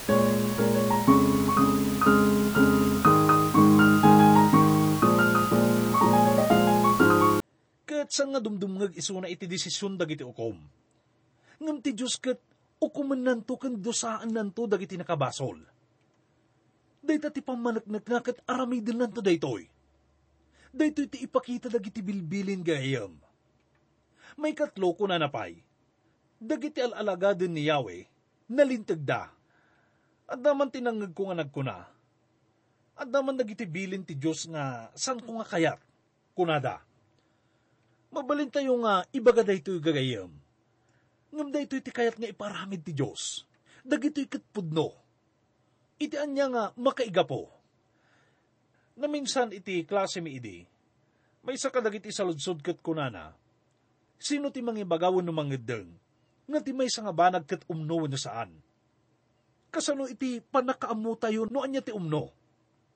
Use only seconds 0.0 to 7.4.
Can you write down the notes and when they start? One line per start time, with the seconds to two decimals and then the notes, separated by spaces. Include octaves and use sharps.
0.08 A#2 G#3 C#5
0.58 A#2 G#3 A#4
0.74 C#5
0.90 A#5
1.07 F2 C#3 G#3 C#6
1.48 C#6
1.56 F2 C#3 G#3 D#6
2.01 D#6
2.06 F2 C#3 G#3 F6
2.55 F2 C#3 G#3 F6
3.05 G#2 D#3 G#3 D#6
3.29 D#6
3.54 G#2 D#3 G#3 C#6
3.79 F6
4.03 G#2 D#3 G#3 G#5
4.19 G#5
4.36 A#5
4.53 G#2 D#3 G#3 C#6
5.02 A#2 F3 G#3 D#6
5.18 F6
5.35 D#6
5.51 A#2 F3 G#3
5.94 C#6
6.01 A#2 F3 G#3 A#5
6.13 G#5
6.25 C#5
6.38 D#5
6.50 A#2 F3 G#3 F5
6.67 G#5
6.84 C#6
6.99 G#2 F3 G#3 F6
7.10 D#6
7.21 C#6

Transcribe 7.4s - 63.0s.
kat saan nga dumdumngag isuna iti desisyon dagiti ukom. Ngam ti Diyos kat ukuman nanto kan dosaan nanto dagiti nakabasol. Dayta ti pamanaknak nga kat aramidin nanto daytoy. Daytoy ti ipakita dagiti bilbilin gayam. May katlo ko na napay. Dagiti alalagadin ni Yahweh, nalintag da. At naman tinangag ko nga nagkuna. At naman dagiti bilin ti Diyos nga san ko nga kayat, kunada. Mabalin tayo nga ibaga daytoy gagayam ngam da ito'y ti kayat nga iparamid ti Diyos. Dagito'y katpudno. Iti anya nga makaiga po. Na minsan iti klase mi idi, may isa kadagiti sa ludsod kat kunana, sino ti mangibagawon no mangideng, nga ti may nga banag kat umno na saan. Kasano iti panakaamu tayo no anya ti umno.